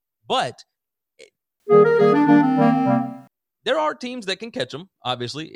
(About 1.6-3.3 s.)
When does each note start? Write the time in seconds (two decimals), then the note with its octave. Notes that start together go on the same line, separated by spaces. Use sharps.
1.69 D#3 G3 A#3 G#4
1.84 A#4
1.98 D#3 G3 A#3 G#4
2.13 D4
2.27 D#3 G3 A#3 D4
2.42 C4
2.57 D#3 G3 A#3
2.85 C3 G3 A#3